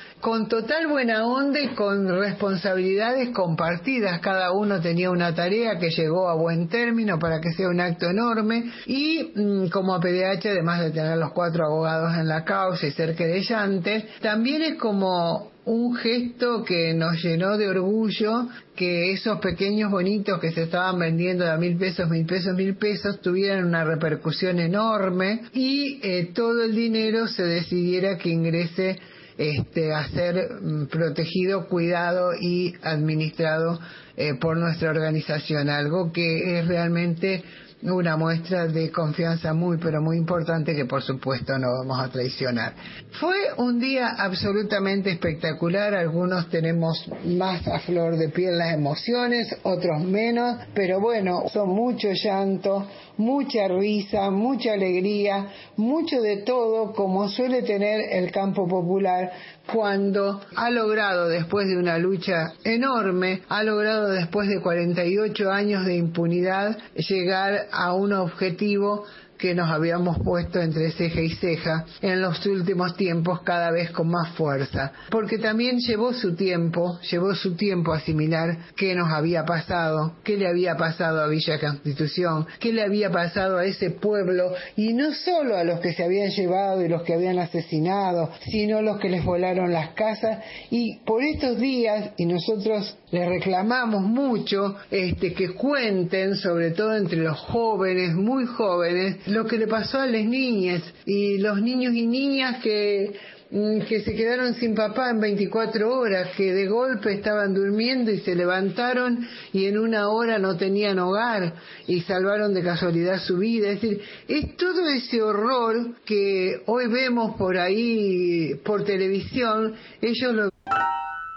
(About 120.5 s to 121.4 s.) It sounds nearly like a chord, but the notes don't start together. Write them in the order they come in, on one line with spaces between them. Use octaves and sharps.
G5 E6 F#6 A#5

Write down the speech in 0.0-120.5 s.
con total buena onda y con responsabilidades compartidas. Cada uno tenía una tarea que llegó a buen término para que sea un acto enorme y mm, como PDH, además de tener los cuatro abogados en la causa y ser querellantes, también es como un gesto que nos llenó de orgullo que esos pequeños bonitos que se estaban vendiendo de a mil pesos, mil pesos, mil pesos tuvieran una repercusión enorme y eh, todo el dinero se decidiera que ingrese este, a ser mm, protegido, cuidado y administrado eh, por nuestra organización, algo que es realmente una muestra de confianza muy pero muy importante que por supuesto no vamos a traicionar. Fue un día absolutamente espectacular, algunos tenemos más a flor de piel las emociones, otros menos, pero bueno, son mucho llanto, mucha risa, mucha alegría, mucho de todo como suele tener el campo popular cuando ha logrado después de una lucha enorme, ha logrado después de 48 años de impunidad llegar a un objetivo que nos habíamos puesto entre ceja y ceja en los últimos tiempos cada vez con más fuerza. Porque también llevó su tiempo, llevó su tiempo asimilar qué nos había pasado, qué le había pasado a Villa Constitución, qué le había pasado a ese pueblo, y no solo a los que se habían llevado y los que habían asesinado, sino los que les volaron las casas. Y por estos días, y nosotros les reclamamos mucho este, que cuenten, sobre todo entre los jóvenes, muy jóvenes, lo que le pasó a las niñas y los niños y niñas que mm, que se quedaron sin papá en 24 horas, que de golpe estaban durmiendo y se levantaron y en una hora no tenían hogar y salvaron de casualidad su vida. Es decir, es todo ese horror que hoy vemos por ahí, por televisión, ellos lo